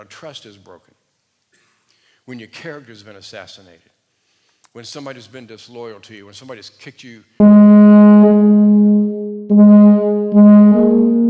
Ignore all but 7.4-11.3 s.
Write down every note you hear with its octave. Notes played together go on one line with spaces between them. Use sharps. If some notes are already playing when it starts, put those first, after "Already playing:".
Already playing: G#3
G#3
G#3
G#3
A#3